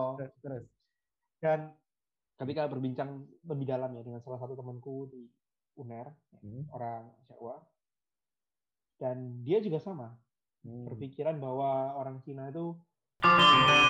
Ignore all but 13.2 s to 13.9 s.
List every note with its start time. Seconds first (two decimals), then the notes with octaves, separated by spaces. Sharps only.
13.24 F3 D6
13.38 D3 G7
13.53 C3 D6
13.68 D3 D#7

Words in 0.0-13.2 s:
Terus, terus. Dan ketika berbincang lebih dalam ya dengan salah satu temanku di UNER, Hmm. orang Jawa, dan dia juga sama Hmm. berpikiran bahwa orang Cina itu